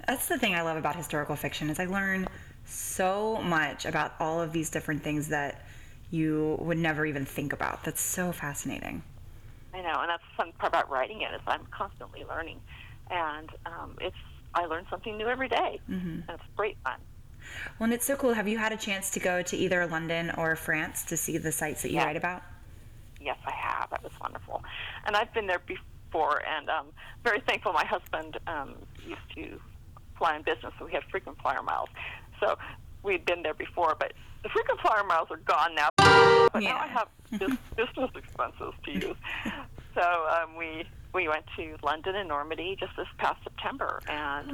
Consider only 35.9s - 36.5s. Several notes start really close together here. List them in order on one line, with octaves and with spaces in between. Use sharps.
G4 B5 A#4